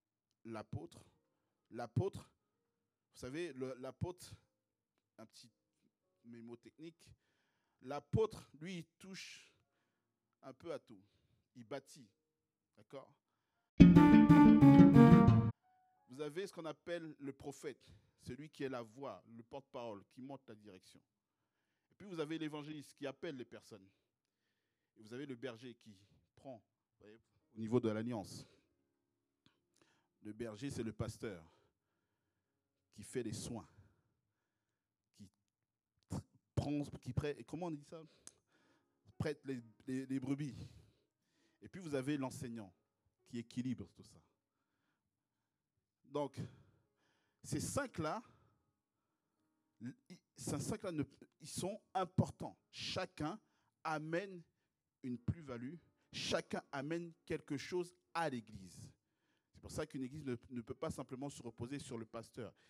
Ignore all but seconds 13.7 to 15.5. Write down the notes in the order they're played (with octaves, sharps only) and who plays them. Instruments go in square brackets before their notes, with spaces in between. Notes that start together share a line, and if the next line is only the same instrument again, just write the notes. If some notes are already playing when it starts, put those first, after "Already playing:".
[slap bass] F3 A#3 C#4
[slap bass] E3 [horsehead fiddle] D4
[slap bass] A3 D4
[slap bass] E3 [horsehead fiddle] D4
[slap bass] A3 D4
[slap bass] C#3 [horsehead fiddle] C#4
[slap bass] E3 G3
[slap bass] C#3 [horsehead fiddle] A#3
[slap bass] E3 G3
A2